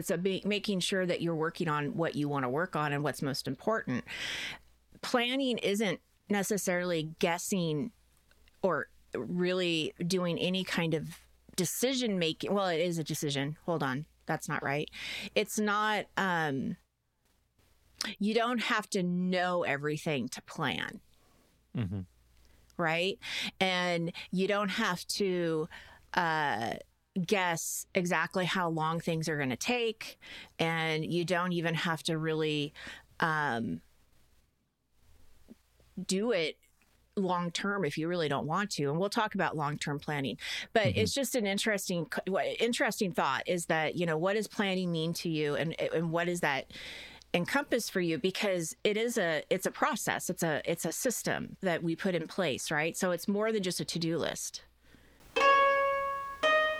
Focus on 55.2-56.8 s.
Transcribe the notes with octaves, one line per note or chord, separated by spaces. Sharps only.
C5
C#5
D#5